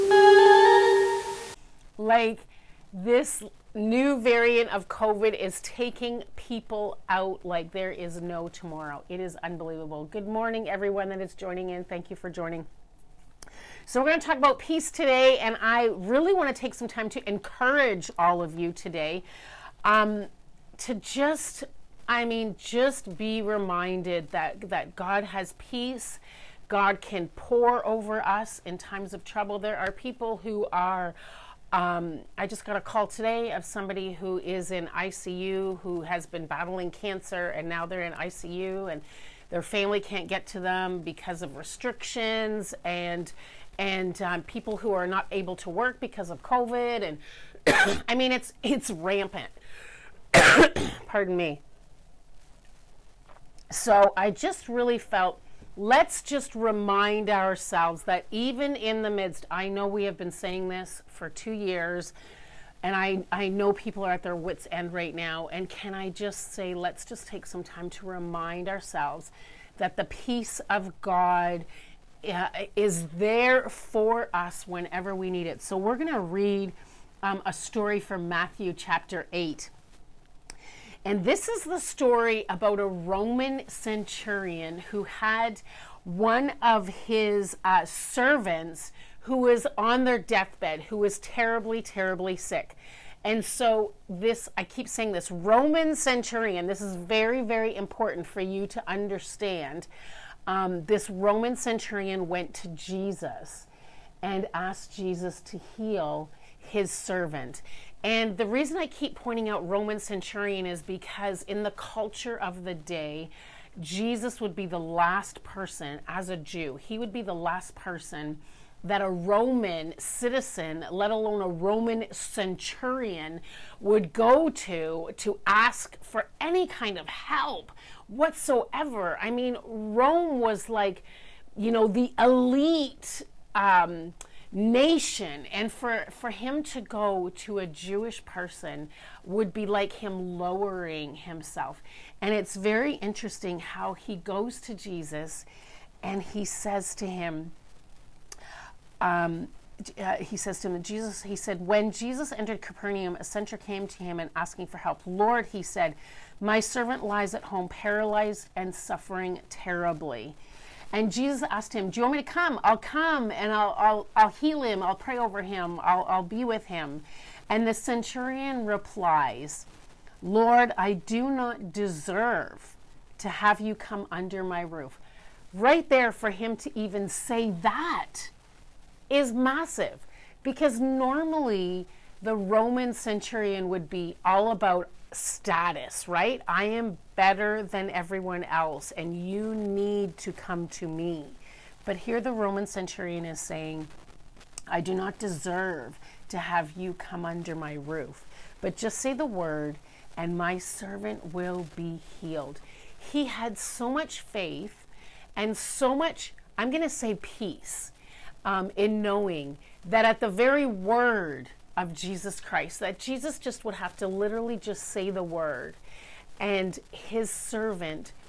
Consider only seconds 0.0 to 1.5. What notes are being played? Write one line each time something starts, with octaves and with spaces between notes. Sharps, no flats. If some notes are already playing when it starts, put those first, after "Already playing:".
Already playing: G4
G#4
A4
G#4
A4
A#4
A#4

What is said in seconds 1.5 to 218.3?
Like this new variant of COVID is taking people out like there is no tomorrow. It is unbelievable. Good morning, everyone that is joining in. Thank you for joining. So, we're going to talk about peace today, and I really want to take some time to encourage all of you today um, to just I mean, just be reminded that, that God has peace. God can pour over us in times of trouble. There are people who are, um, I just got a call today of somebody who is in ICU who has been battling cancer and now they're in ICU and their family can't get to them because of restrictions and and um, people who are not able to work because of COVID and I mean it's it's rampant. Pardon me. So I just really felt let's just remind ourselves that even in the midst, I know we have been saying this for two years, and I, I know people are at their wits' end right now. And can I just say, let's just take some time to remind ourselves that the peace of God uh, is there for us whenever we need it. So we're going to read um, a story from Matthew chapter 8. And this is the story about a Roman centurion who had one of his uh, servants who was on their deathbed, who was terribly, terribly sick. And so, this, I keep saying this Roman centurion, this is very, very important for you to understand. Um, this Roman centurion went to Jesus and asked Jesus to heal his servant. And the reason I keep pointing out Roman centurion is because in the culture of the day, Jesus would be the last person, as a Jew, he would be the last person that a Roman citizen, let alone a Roman centurion, would go to to ask for any kind of help whatsoever. I mean, Rome was like, you know, the elite. Um, nation and for for him to go to a Jewish person would be like him lowering himself and it's very interesting how he goes to Jesus and he says to him um, uh, he says to him, Jesus, he said, when Jesus entered Capernaum, a centurion came to him and asking for help. Lord, he said, my servant lies at home, paralyzed and suffering terribly. And Jesus asked him, Do you want me to come? I'll come and I'll, I'll, I'll heal him. I'll pray over him. I'll, I'll be with him. And the centurion replies, Lord, I do not deserve to have you come under my roof. Right there, for him to even say that is massive because normally the Roman centurion would be all about status, right? I am better than everyone else and you need to come to me. But here the Roman centurion is saying, I do not deserve to have you come under my roof, but just say the word and my servant will be healed. He had so much faith and so much, I'm going to say peace, um, in knowing that at the very word, of Jesus Christ, that Jesus just would have to literally just say the word and his servant